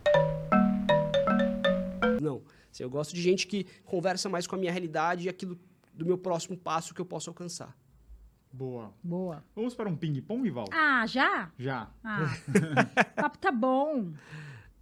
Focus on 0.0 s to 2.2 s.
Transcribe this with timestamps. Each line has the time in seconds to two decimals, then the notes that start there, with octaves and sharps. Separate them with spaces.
0.06 D5
0.14 D#3 C#5
0.52 G3 A#3
0.89 D#3 D5
1.14 C#5
1.27 G3 A#3
1.39 C#5
1.64 F#3 C#5
2.02 A3 B4